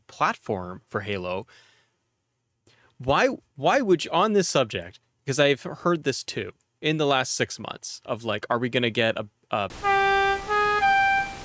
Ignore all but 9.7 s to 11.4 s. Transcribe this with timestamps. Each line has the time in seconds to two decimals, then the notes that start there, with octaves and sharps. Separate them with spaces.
9.84 G4
10.49 G#4
10.81 G5